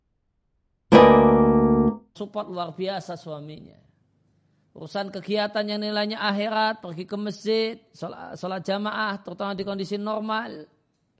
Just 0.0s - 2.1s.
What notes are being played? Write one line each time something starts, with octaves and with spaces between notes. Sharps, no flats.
D2 A#3 B4 D5 D#5 G#5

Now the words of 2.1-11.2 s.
support luar biasa suaminya. Urusan kegiatan yang nilainya akhirat, pergi ke masjid, sholat, sholat jamaah, terutama di kondisi normal,